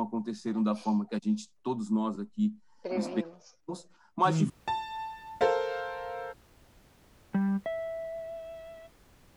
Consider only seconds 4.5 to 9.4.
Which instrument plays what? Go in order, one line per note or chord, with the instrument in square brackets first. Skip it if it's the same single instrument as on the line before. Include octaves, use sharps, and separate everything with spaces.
[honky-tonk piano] A5
A4 A#4 C5 F5
[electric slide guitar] G3
E5